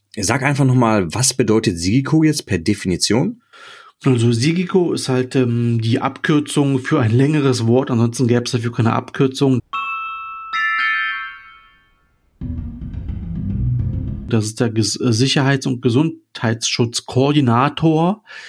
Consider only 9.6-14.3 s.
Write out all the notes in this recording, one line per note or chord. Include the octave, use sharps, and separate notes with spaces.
C#6 E6 E7
E6 A6 B6 C7 D7 F7
F6 G6 A6 C#7 D#7 G7
E2
A#3
A3
D2
G#3
E3
G1
B1
B2
G#2
C3
G#3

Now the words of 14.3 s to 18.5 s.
Das ist der Ges äh, Sicherheits- und Gesundheitsschutzkoordinator